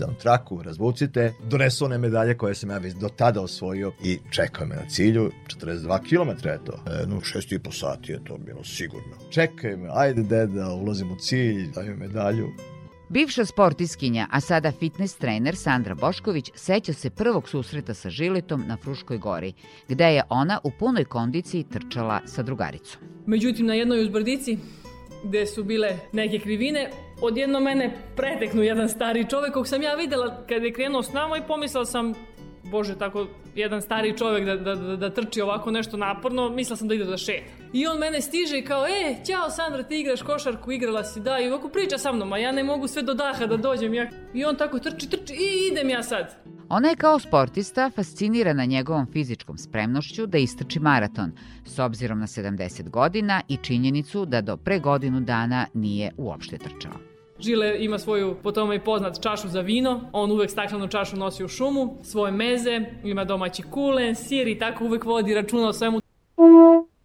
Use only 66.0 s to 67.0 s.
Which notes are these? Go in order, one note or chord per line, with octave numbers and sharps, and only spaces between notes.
E4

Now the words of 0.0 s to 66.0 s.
tamo traku, razvucite. Donesu one medalje koje sam ja već do tada osvojio i čekaju me na cilju. 42 km je to. E, no, šest i po sati je to bilo sigurno. Čekaju me, ajde deda, ulazim u cilj, daju medalju. Bivša sportiskinja, a sada fitness trener Sandra Bošković seća se prvog susreta sa Žiletom na Fruškoj gori, gde je ona u punoj kondiciji trčala sa drugaricom. Međutim, na jednoj uzbrdici gde su bile neke krivine, odjedno mene preteknu jedan stari čovek kog sam ja videla kad je krenuo s nama i pomislila sam bože, tako jedan stari čovek da, da, da, da trči ovako nešto naporno, mislila sam da ide da šeta. I on mene stiže i kao, e, ćao Sandra, ti igraš košarku, igrala si, da, i ovako priča sa mnom, a ja ne mogu sve do daha da dođem. Ja. I on tako trči, trči i idem ja sad. Ona je kao sportista fascinirana njegovom fizičkom spremnošću da istrči maraton, s obzirom na 70 godina i činjenicu da do pre godinu dana nije uopšte trčao. Žile ima svoju po tome i poznat čašu za vino, on uvek staklenu čašu nosi u šumu, svoje meze, ima domaći kulen, sir i tako uvek vodi računa o svemu